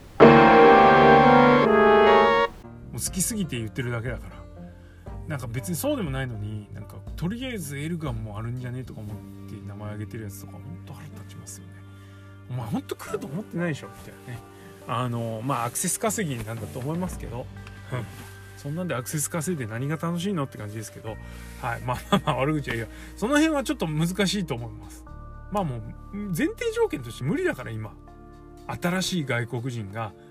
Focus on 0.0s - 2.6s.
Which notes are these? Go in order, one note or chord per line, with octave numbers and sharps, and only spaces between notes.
D2 D3 E3 A#3 C5 C#5 G5
B3 E4 G4
B3 A#4
G#3 A3 G4 G#4
A#4 C#5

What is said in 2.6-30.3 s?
好きすぎて言ってるだけだから。なんか別にそうでもないのになんかとりあえずエルガンもあるんじゃねえとか思って名前上げてるやつとかほんと腹立ちますよね。お前ほんと来ると思ってないでしょみたいなね。あのまあアクセス稼ぎなんだと思いますけど。そんなんでアクセス稼いで何が楽しいのって感じですけど、はい。まあまあまあ悪口はいや、その辺はちょっと難しいと思います。まあもう、前提条件として無理だから今。新しい外国人が